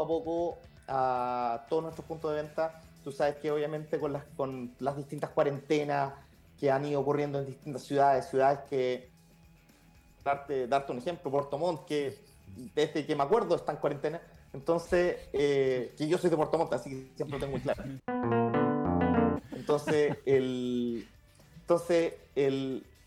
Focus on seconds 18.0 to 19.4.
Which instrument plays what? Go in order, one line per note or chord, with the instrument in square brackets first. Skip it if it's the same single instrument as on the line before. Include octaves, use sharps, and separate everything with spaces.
[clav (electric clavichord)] B3
A#2
A#3
D3 B3
F2
B3
D3 A#3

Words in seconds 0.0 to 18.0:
a poco a todos nuestros puntos de venta. Tú sabes que obviamente con las, con las distintas cuarentenas que han ido ocurriendo en distintas ciudades, ciudades que, darte, darte un ejemplo, Puerto Montt, que desde que me acuerdo está en cuarentena, entonces, eh, que yo soy de Puerto Montt, así que siempre lo tengo muy claro.